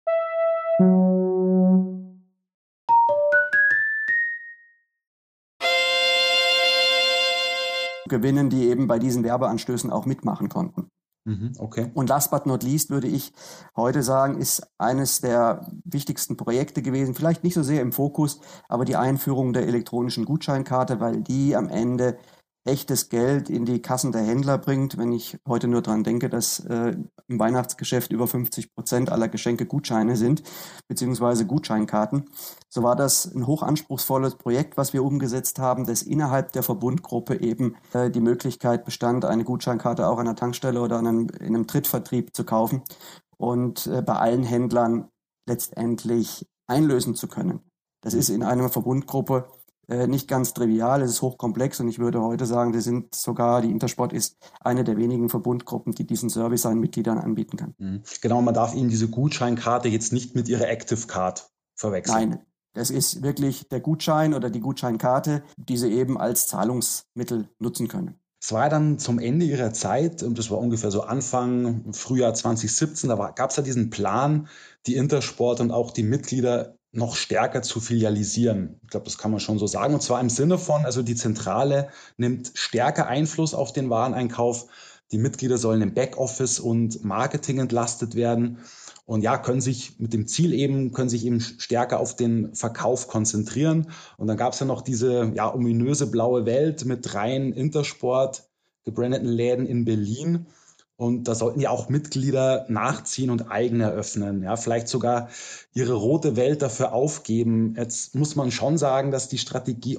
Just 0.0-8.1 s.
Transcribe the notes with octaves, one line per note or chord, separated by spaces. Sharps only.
E5
F#3
A#5
D5
F#6
G#6
A6
A#6
C5 F5